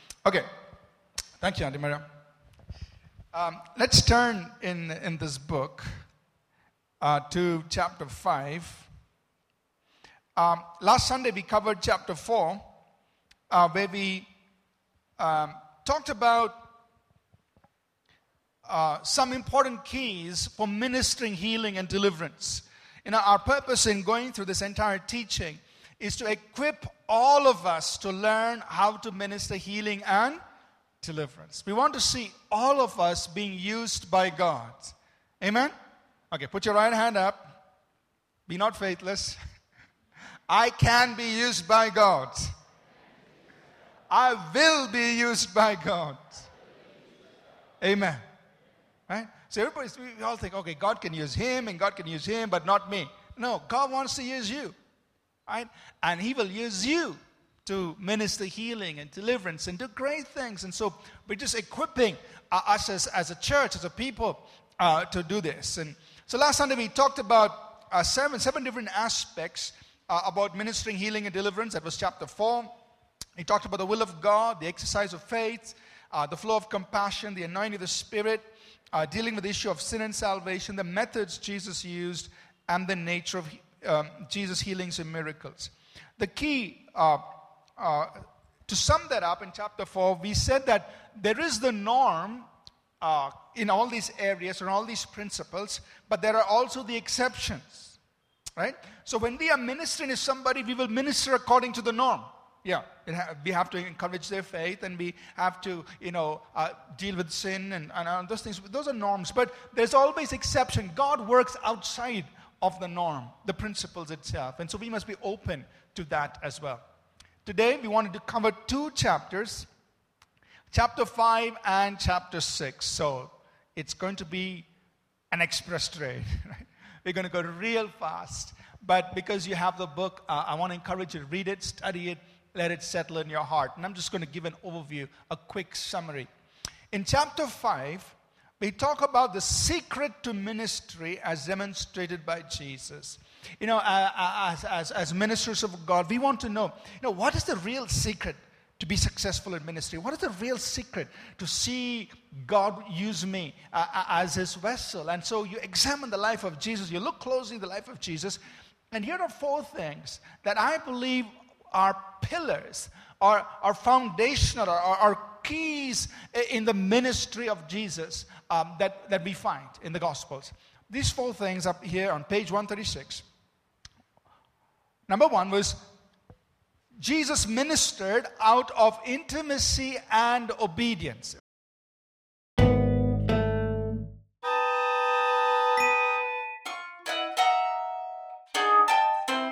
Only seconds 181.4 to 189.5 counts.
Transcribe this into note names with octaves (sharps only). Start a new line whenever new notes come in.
G#1 B3
A3
B4 G5 A5 A#5 D#6
B6 D#7
F4 C#6
E4 D#5 F#5
D#5 E5 F#5 A#5
D4 D#4 F#4 G#4
D#5 G5 A5
C4 E4 C5